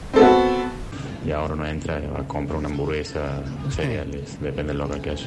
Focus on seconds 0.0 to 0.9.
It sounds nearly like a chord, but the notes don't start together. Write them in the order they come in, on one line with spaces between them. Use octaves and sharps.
C4 A4 B3 F#4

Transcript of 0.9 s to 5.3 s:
Y ahora uno entra va a una hamburguesa, cereales, depende del local que haya.